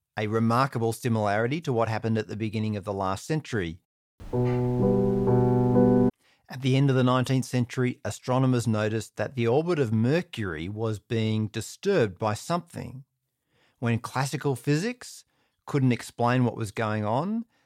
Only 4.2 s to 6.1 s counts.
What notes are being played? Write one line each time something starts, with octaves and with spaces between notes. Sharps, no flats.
B2
G3 B3
B2
G3 B3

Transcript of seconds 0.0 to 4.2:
a remarkable similarity to what happened at the beginning of the last century